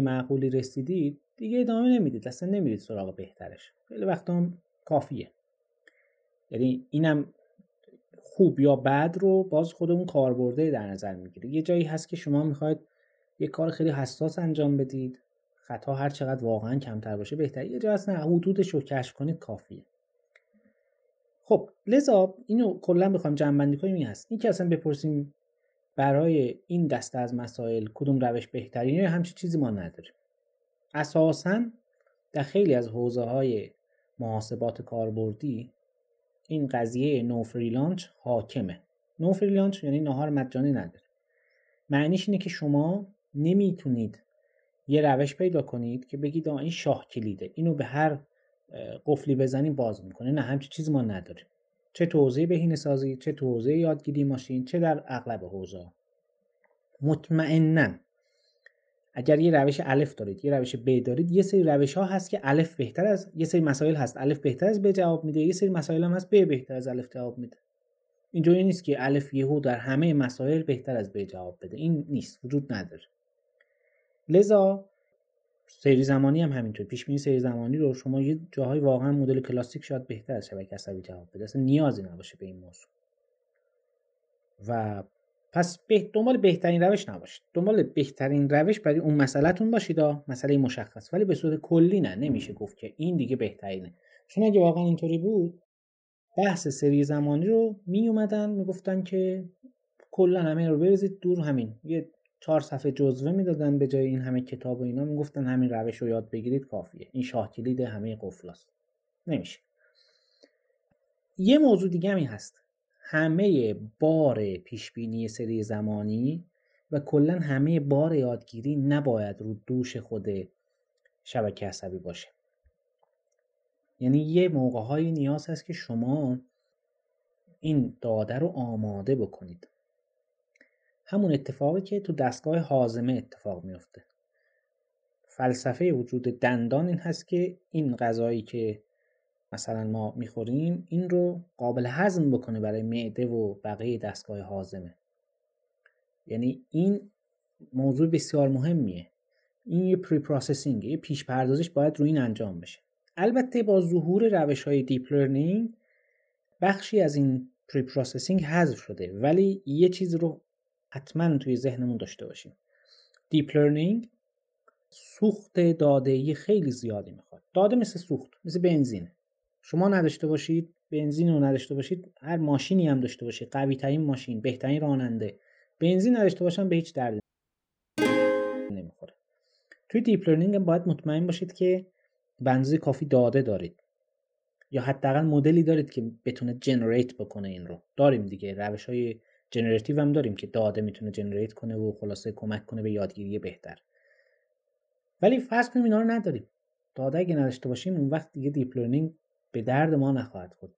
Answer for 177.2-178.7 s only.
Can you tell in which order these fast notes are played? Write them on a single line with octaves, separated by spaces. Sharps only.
D#4 G#4 C4